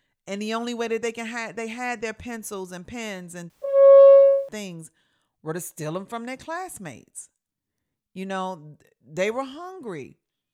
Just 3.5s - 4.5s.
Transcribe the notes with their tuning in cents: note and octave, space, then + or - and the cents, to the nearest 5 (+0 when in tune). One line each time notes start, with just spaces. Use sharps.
C#5 -10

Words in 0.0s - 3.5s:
And the only way that they can have they had their pencils and pens and